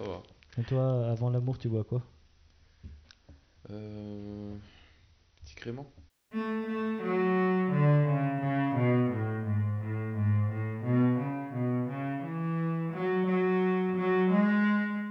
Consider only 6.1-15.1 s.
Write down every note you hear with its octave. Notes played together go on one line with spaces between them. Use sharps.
A3
A3
F#3
D3
C#3
C#3
B2
A2
G#2
A2
G#2
A2
B2
C#3
B2
C#3
E3
F#3
F#3
F#3
G#3